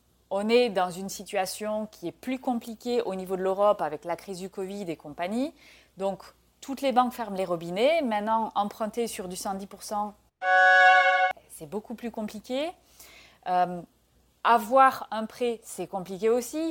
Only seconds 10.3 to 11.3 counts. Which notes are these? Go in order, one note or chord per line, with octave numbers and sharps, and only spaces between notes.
C#5 F#5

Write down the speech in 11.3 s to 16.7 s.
c'est beaucoup plus compliqué. Euh, avoir un prêt, c'est compliqué aussi.